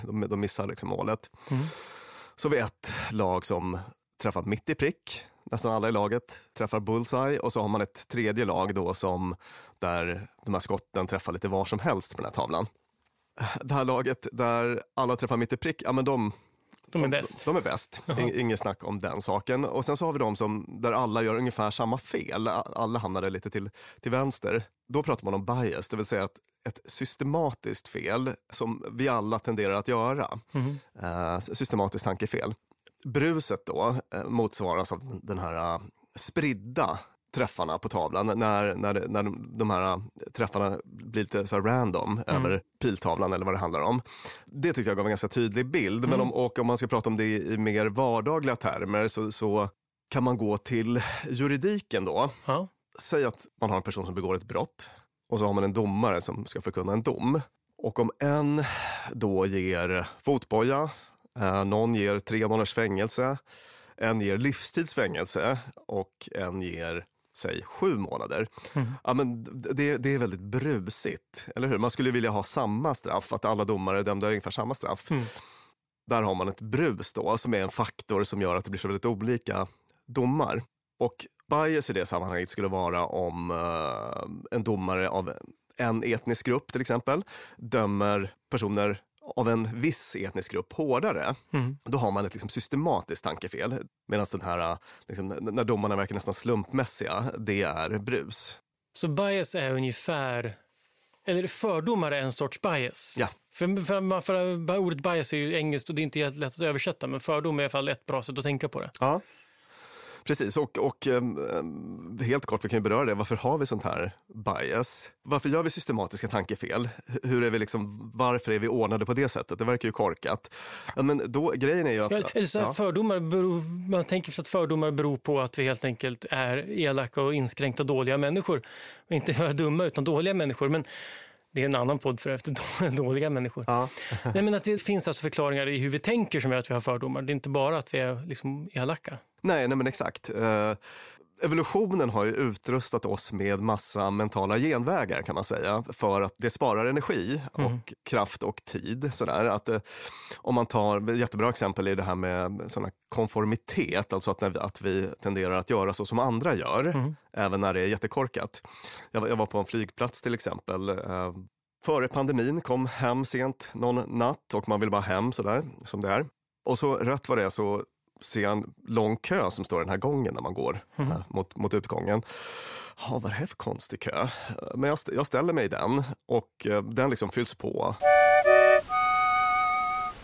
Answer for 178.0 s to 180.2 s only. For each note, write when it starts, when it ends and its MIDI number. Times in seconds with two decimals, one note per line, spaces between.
178.01 178.42 74
178.01 178.42 78
178.44 178.76 66
178.44 178.76 74
178.44 178.76 75
178.90 180.07 78
178.90 180.07 87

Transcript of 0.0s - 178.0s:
De, de missar liksom målet. Mm. Så vi ett lag som träffar mitt i prick. Nästan alla i laget träffar bullseye och så har man ett tredje lag då som där de här skotten träffar lite var som helst på den här tavlan. det här laget där alla träffar mitt i prick, ja men de, De är bäst. de är bäst. In- Inget snack om den saken. Och sen så har vi de som, där alla gör ungefär samma fel. Alla hamnar lite till, till vänster. Då pratar man om bias, det vill säga att ett systematiskt fel som vi alla tenderar att göra. Eh, systematiskt tankefel. Bruset då eh, motsvaras av den här eh, spridda träffarna på tavlan när, när, när de, här träffarna blir lite så här random över piltavlan eller vad det handlar om. Det tycker jag gav en ganska tydlig bild. Men om, och om man ska prata om det i mer vardagliga termer så, så kan man gå till juridiken då. Ja. Säg att man har en person som begår ett brott och så har man en domare som ska förkunna en dom. Och om en då ger fotboja, eh, någon ger tre månaders fängelse, en ger livstidsfängelse och en ger säg sju månader. Ja, men det, det är väldigt brusigt, eller hur? Man skulle vilja ha samma straff, att alla domare är dömda ungefär samma straff. Där har man ett brus då, som är en faktor som gör att det blir så väldigt olika domar. Och bias i det sammanhanget skulle vara om eh, en domare av en etnisk grupp till exempel dömer personer av en viss etnisk grupp hårdare. Då har man ett liksom systematiskt tankefel. Medan den här, liksom, när domarna verkar nästan slumpmässiga, det är brus. Så bias är ungefär, eller fördomar är en sorts bias. Ja. För, för, för, ordet bias är ju engelskt och det är inte helt lätt att översätta, men fördom är i alla fall ett bra sätt att tänka på det. Ja, precis. Och, och um, helt kort, vi kan ju beröra det. Varför har vi sånt här bias? Varför gör vi systematiska tankefel? Hur är vi liksom, varför är vi ordnade på det sättet? Det verkar ju korkat. Men då, grejen är ju att... Så ja. fördomar beror, man tänker sig att fördomar beror på att vi helt enkelt är elaka och inskränkta dåliga människor. Och inte bara dumma, utan dåliga människor. Men det är en annan podd för efter dåliga människor. Ja. Nej, men att det finns alltså förklaringar i hur vi tänker som gör att vi har fördomar. Det är inte bara att vi är liksom elaka. Nej, nej men exakt. Evolutionen har ju utrustat oss med massa mentala genvägar kan man säga. För att det sparar energi och kraft och tid. Sådär. Att, eh, om man tar, ett jättebra exempel är det här med såna konformitet. Alltså att, när vi, att vi tenderar att göra så som andra gör. Även när det är jättekorkat. Jag, var- jag var på en flygplats till exempel. Eh, före pandemin, kom hem sent någon natt och man vill bara hem sådär som det är. Och så rätt vad det är så ser jag en lång kö som står i den här gången när man går eh, mot, mot utgången. Ja, vad är det här för konstig kö? Men jag, jag ställer mig i den och eh, den liksom fylls på.